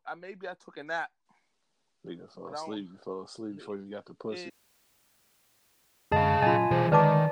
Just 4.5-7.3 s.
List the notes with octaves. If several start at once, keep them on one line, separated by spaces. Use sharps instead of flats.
F#2 D3 G#3 G#4 D#5 F5 A5
A#2 F#3 C#4 F4 D#5 G#5 B5
B2 E3 G#4 C5
D3 D#3 G#3 B4 D5 A5 D6